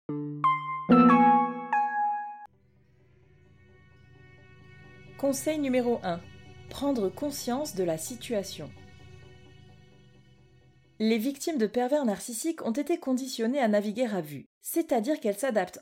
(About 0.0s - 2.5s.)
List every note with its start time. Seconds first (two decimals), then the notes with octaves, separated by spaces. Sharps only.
0.09 D3
0.44 C6
0.89 F3 A#3 B3 E6
1.09 G#5 C#6
1.73 G#5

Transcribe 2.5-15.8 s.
Conseil numéro 1. Prendre conscience de la situation. Les victimes de pervers narcissiques ont été conditionnées à naviguer à vue, c'est-à-dire qu'elles s'adaptent